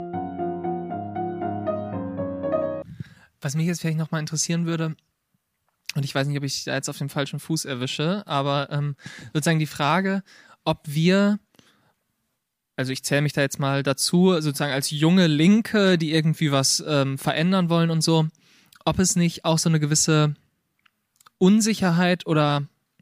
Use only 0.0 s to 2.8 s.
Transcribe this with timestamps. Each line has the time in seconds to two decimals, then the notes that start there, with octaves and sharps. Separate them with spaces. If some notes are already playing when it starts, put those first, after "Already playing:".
Already playing: F3 F5
0.13 F#2 F#5
0.38 F3 F5
0.64 F3 F#5
0.90 G#2 F5
1.15 F3 F#5
1.41 G#2 F5
1.66 G#2 D#5
1.92 F#2 C5
2.17 F#2 C#5
2.43 D#3 C#5
2.52 D#5
2.61 C#5